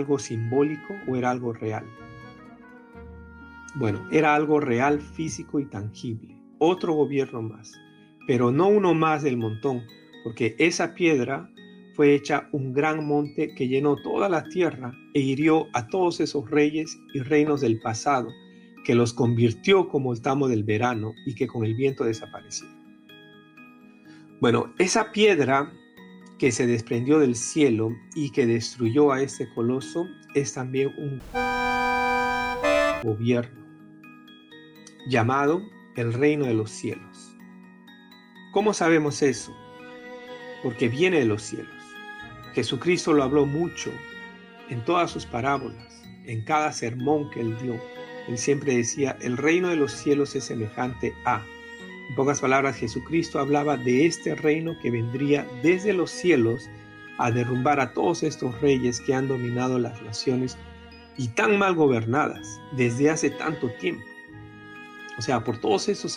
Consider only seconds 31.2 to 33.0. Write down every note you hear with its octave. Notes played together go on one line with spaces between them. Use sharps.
B3 G5
D4 D5 E5 A5 C6 D#6